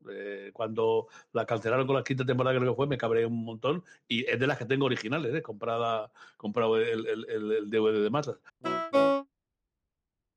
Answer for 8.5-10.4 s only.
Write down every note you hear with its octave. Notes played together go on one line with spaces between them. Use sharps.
B2 F#3 E4
A2 E3 C#4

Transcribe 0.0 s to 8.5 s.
Eh, cuando la cancelaron con la quinta temporada, creo que fue, me cabré un montón. Y es de las que tengo originales, ¿eh? Comprada, comprado el, el, DVD de Matas.